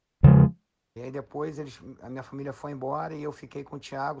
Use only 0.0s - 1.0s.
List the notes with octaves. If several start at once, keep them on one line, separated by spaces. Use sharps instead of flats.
E2 C#3 F3 G#3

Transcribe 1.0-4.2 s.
E aí depois eles, a minha família foi embora e eu fiquei com o Thiago,